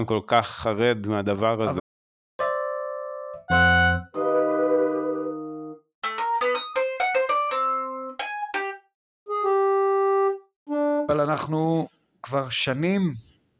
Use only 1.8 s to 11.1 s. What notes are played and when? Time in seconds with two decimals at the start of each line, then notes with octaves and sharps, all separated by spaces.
2.39 C5 D5 E5
3.50 F2 C5 F#5 E6
4.14 D#3 G4 B4 D#5 F5
6.04 A3
6.18 A#4
6.41 B3
6.55 D#6
6.76 C5
7.00 F#5
7.15 C5
7.29 D5
7.51 C4
8.19 G#5
8.54 G4
9.29 G#4
9.44 G4
10.69 D4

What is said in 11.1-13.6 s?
אבל אנחנו כבר שנים,